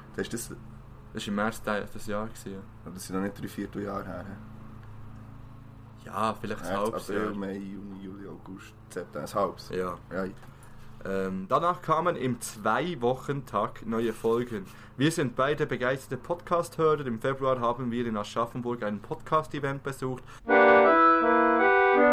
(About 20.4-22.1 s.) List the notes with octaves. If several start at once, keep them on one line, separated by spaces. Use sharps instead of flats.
A#3 D4 G4 B4 F#5
E4 B4 E5
A#3 E4 B4
G4 B4 F#5
B3 D4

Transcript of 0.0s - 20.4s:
Das ist das, Das war im März des Jahr. Gewesen, ja. aber das sind noch nicht drei Vierteljahre her. ja, vielleicht ein März, halbes April, Jahr. Mai, Juni, Juli, August, September. Ein halbes. Ja. Ja. Ähm, danach kamen im Zwei-Wochen-Tag neue Folgen. Wir sind beide begeisterte Podcast-Hörer. Im Februar haben wir in Aschaffenburg ein Podcast-Event besucht